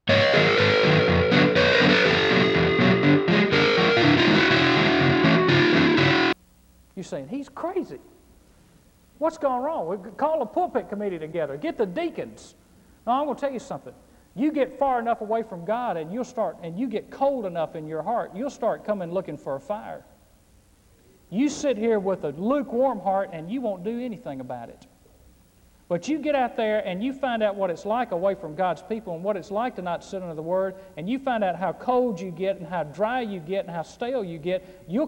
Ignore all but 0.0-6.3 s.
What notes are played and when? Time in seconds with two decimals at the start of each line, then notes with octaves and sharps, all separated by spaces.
0.09 G#2 C#5 D#5
0.34 D#3 F#3 G#4 A#4
0.58 G#2 A4 B4
0.83 D#3 F#3
1.08 F2
1.31 D3 F#3 B3
1.56 F2 B4 C#5
1.72 A#4 C5
1.80 D3 F#3 B3
1.89 A4 B4
2.05 E2 G4 A4
2.30 B2 F#3
2.55 E2
2.79 B2 F#3
3.03 D3
3.28 F3 G#3
3.52 D3 G#4 A#4
3.77 F3 G#3
3.97 F4
4.01 C3 D4 E4
4.17 D#4 F4
4.26 D#3 G#3
4.34 E4 F#4
4.50 C3 E4 F#4
4.75 D#3 G#3
5.00 C#3
5.24 E3 A3 C#4
5.48 C#3 D#4 F4
5.73 E3 A3 C#4
5.97 C#3 E4 F#4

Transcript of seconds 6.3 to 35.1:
You're saying, He's crazy. What's gone wrong? We call a pulpit committee together. Get the deacons. Now, I'm going to tell you something. You get far enough away from God and you'll start, and you get cold enough in your heart, you'll start coming looking for a fire. You sit here with a lukewarm heart and you won't do anything about it. But you get out there and you find out what it's like away from God's people and what it's like to not sit under the Word, and you find out how cold you get and how dry you get and how stale you get, you'll